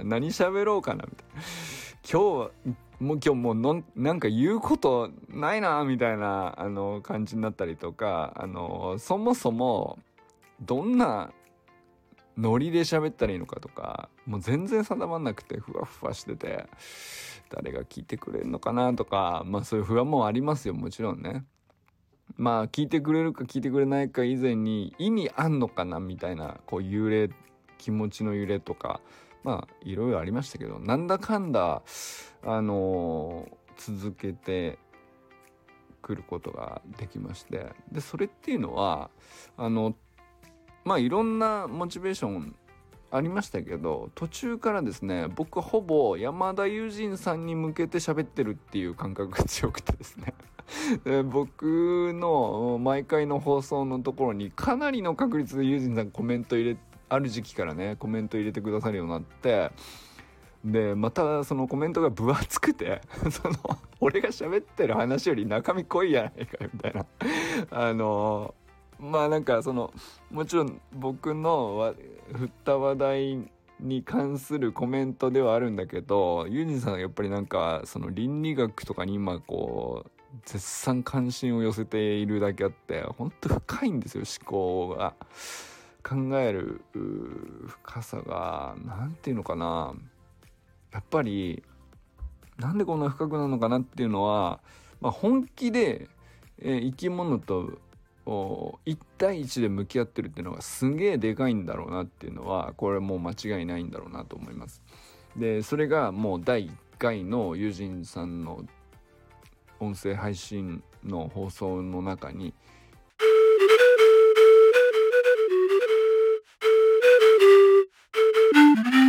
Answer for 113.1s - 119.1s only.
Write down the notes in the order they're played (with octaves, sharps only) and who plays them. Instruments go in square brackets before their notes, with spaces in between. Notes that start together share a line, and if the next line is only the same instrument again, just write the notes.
[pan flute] A4
G4
A4
B4
A4
A4
B4
A4
B4
B4
A4
F#4
G4
B4
A4
A4
B4
A4
G4
A4
A4
D4
A3
B3
C4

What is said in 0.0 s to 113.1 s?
何喋ろうかな？みたいな。今日は、もう今日もうのなんか言うことないな？みたいなあの感じになったりとかあのそもそもどんなノリで喋ったらいいのかとかもう全然定まんなくてふわふわしてて誰が聞いてくれるのかなとかまあそういう不安もありますよもちろんね。まあ聞いてくれるか聞いてくれないか以前に意味あんのかな？みたいなこう幽霊気持ちの揺れとかまあいろいろありましたけどなんだかんだあのー、続けてくることができましてでそれっていうのはあのまあいろんなモチベーションありましたけど途中からですね僕ほぼ山田友人さんに向けて喋ってるっていう感覚が強くてですね。で僕の毎回の放送のところにかなりの確率で友人さんコメント入れてある時期からねコメント入れてくださるようになってでまたそのコメントが分厚くて その俺が喋ってる話より中身濃いやないかみたいなあのまあなんかそのもちろん僕の振った話題に関するコメントではあるんだけどユージンさんはやっぱりなんかその倫理学とかに今こう絶賛関心を寄せているだけあって本当深いんですよ思考が。考える深さが何て言うのかなやっぱりなんでこんな深くなのかなっていうのは、まあ、本気で、えー、生き物と 1対1で向き合ってるっていうのがすげえでかいんだろうなっていうのはこれもう間違いないんだろうなと思います。でそれがもう第1回の友人さんの 音声配信の放送の中に